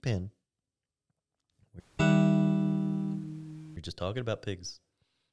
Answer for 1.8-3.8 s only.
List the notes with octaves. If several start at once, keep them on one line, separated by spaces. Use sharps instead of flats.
D#3 G3 E5 F#5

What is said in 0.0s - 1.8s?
pen. We